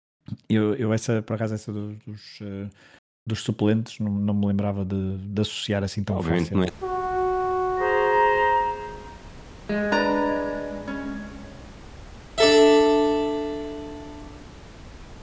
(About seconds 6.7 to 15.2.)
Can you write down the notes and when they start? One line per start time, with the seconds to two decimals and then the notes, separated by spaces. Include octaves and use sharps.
6.83 F#4
7.79 G#4 C5 A#5
9.69 G#3
9.92 D4 B4 A#5
10.88 C#4
12.38 D4 A4 E5